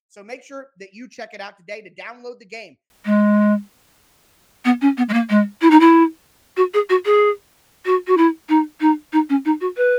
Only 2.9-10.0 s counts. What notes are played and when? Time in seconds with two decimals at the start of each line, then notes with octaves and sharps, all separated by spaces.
3.05 G#3
4.65 B3
4.81 C#4
4.97 B3
5.09 G#3
5.13 A#3
5.29 G#3
5.61 E4
5.71 D#4
5.80 E4
6.57 F#4
6.74 G#4
6.89 F#4
7.05 G#4
7.85 F#4
8.07 F#4
8.17 E4
8.49 D#4
8.81 D#4
9.13 D#4
9.29 C#4
9.45 D#4
9.61 F#4
9.77 B4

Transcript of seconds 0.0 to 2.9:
So make sure that you check it out today to download the game.